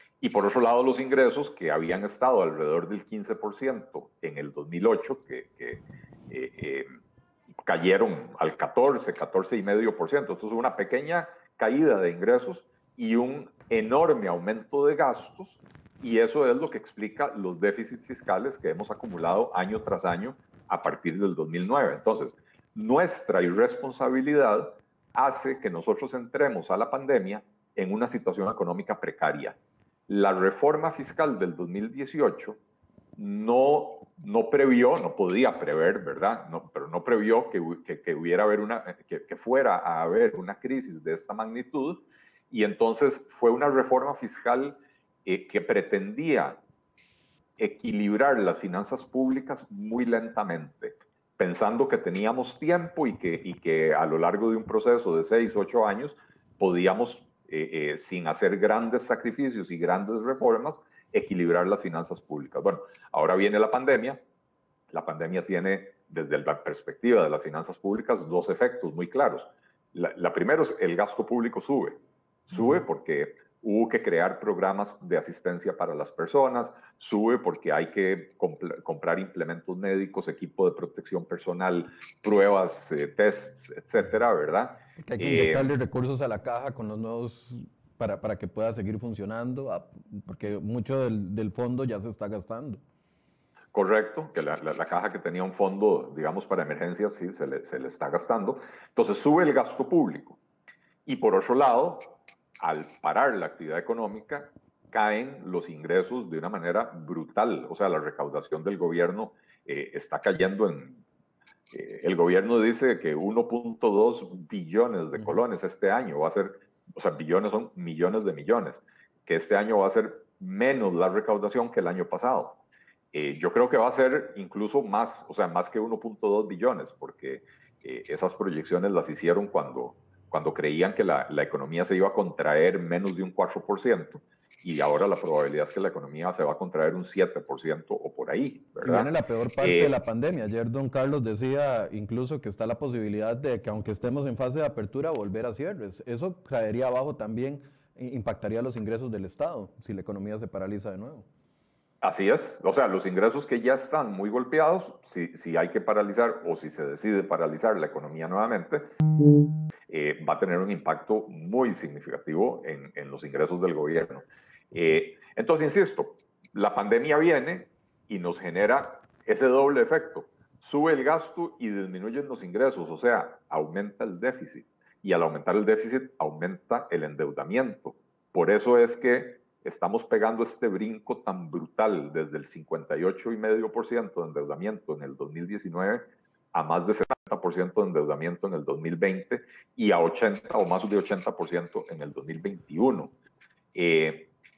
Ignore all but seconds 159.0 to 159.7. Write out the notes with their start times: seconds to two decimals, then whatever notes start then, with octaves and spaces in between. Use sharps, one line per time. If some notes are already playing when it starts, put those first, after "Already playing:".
Already playing: D#3
159.19 D3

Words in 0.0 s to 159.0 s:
y por otro lado, los ingresos que habían estado alrededor del 15% en el 2008, que, que eh, eh, cayeron al 14, 14,5%. Entonces, una pequeña caída de ingresos y un enorme aumento de gastos, y eso es lo que explica los déficits fiscales que hemos acumulado año tras año a partir del 2009. Entonces, nuestra irresponsabilidad hace que nosotros entremos a la pandemia en una situación económica precaria. La reforma fiscal del 2018 no, no previó, no podía prever, ¿verdad? No, pero no previó que, que, hubiera haber una, que, que, fuera a haber una crisis de esta magnitud y entonces fue una reforma fiscal eh, que pretendía equilibrar las finanzas públicas muy lentamente, pensando que teníamos tiempo y que, y que a lo largo de un proceso de seis, ocho años podíamos, eh, eh, sin hacer grandes sacrificios y grandes reformas, equilibrar las finanzas públicas. Bueno, ahora viene la pandemia. La pandemia tiene, desde la perspectiva de las finanzas públicas, dos efectos muy claros. La, la primera es el gasto público sube. Sube porque hubo que crear programas de asistencia para las personas, sube porque hay que comp comprar implementos médicos, equipo de protección personal, pruebas, eh, tests, etcétera, ¿verdad? Que hay que inyectarle eh, recursos a la caja con los nuevos para, para, que pueda seguir funcionando, ah, porque mucho del, del, fondo ya se está gastando. Correcto, que la, la, la, caja que tenía un fondo, digamos, para emergencias, sí, se le, se le está gastando. Entonces sube el gasto público. Y por otro lado, al parar la actividad económica, caen los ingresos de una manera brutal. O sea, la recaudación del gobierno eh, está cayendo en... Eh, el gobierno dice que 1.2 billones de colones este año va a ser o sea, billones son millones de millones, que este año va a ser menos la recaudación que el año pasado. Eh, yo creo que va a ser incluso más, o sea, más que 1.2 billones, porque eh, esas proyecciones las hicieron cuando, cuando creían que la, la, economía se iba a contraer menos de un 4%, y ahora la probabilidad es que la economía se va a contraer un 7% o por ahí. ¿verdad? viene la peor parte de eh, la pandemia. Ayer don Carlos decía incluso que está la posibilidad de que aunque estemos en fase de apertura, volver a cierres. Eso caería abajo también, impactaría los ingresos del Estado si la economía se paraliza de nuevo. Así es, o sea, los ingresos que ya están muy golpeados, si, si hay que paralizar o si se decide paralizar la economía nuevamente,